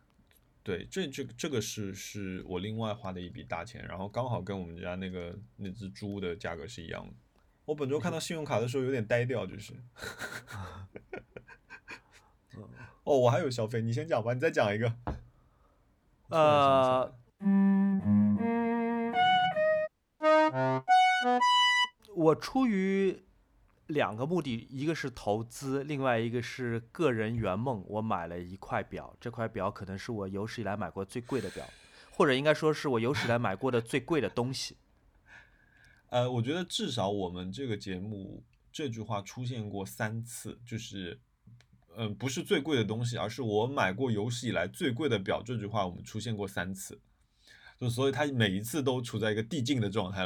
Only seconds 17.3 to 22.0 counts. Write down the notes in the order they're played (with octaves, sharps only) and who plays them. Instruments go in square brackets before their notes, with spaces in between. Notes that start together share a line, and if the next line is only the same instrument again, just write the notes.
[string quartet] G3
G#2
A#3
F#5
D#5
[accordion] D#4
C3
F#5
B3
B5